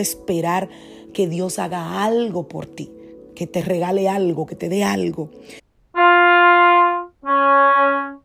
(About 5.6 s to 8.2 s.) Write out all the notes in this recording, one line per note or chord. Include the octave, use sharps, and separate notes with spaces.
F4
C#4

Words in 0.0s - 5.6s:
esperar que Dios haga algo por ti que te regale algo, que te dé algo.